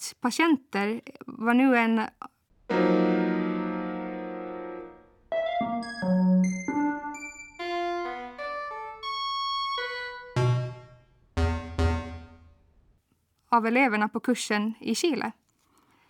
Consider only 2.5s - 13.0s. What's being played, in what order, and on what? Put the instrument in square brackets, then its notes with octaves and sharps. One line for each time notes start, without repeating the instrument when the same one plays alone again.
[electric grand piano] F3 F#3 A#3 D#4 A#4 B4
[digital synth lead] E5
F5
A#3
G#6
F#3
C7
D4
D4
D7
[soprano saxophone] F4
B3
D5
A4
C#6
B4
[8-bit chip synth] B2
E2
E2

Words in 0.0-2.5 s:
patienter var nu en